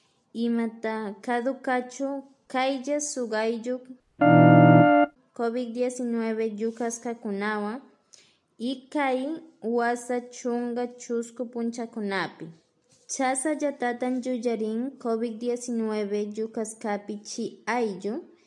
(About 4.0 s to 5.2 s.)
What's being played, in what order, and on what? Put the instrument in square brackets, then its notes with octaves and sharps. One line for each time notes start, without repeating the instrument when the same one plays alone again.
[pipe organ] B2 E3 D#4 [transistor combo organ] D4 F5